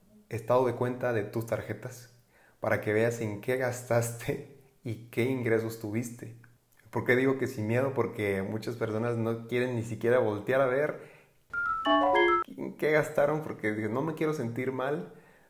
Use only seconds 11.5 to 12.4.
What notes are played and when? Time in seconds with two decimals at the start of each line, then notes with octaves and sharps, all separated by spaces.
11.54 F6
11.66 E6
11.85 D4 E5 G#5 C#6 A6 F#7
12.01 C#5 F5 F#5 B5
12.13 F4 G#4 A#5 G#6 C7 G7
12.28 E6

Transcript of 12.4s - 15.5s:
qué gastaron porque no me quiero sentir mal